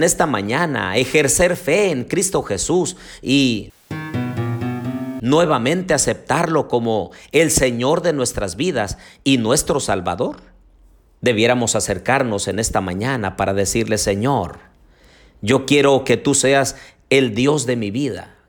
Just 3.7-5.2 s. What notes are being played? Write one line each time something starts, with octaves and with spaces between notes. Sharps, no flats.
D#3
B2
A#2
B2
C3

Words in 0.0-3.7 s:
esta mañana ejercer fe en Cristo Jesús y